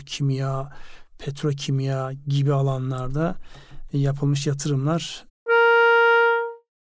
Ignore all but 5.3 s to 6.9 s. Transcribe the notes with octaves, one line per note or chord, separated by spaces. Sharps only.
A#4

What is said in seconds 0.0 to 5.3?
kimya, petrokimya gibi alanlarda e, yapılmış yatırımlar